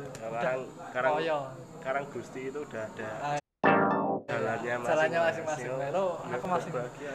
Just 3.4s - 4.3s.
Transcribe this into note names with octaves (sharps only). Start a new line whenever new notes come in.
A1 G2 D#3 G3 A#3 A5
A5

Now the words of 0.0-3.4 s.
Ya, Sekarang sekarang koyo sekarang Gusti itu udah ada Ah, iya.